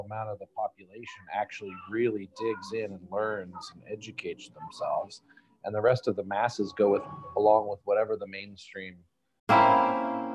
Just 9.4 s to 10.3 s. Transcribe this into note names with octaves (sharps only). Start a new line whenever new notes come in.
A#3 C4 C#4 E4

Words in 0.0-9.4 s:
amount of the population actually really digs in and learns and educates themselves. And the rest of the masses go with along with whatever the mainstream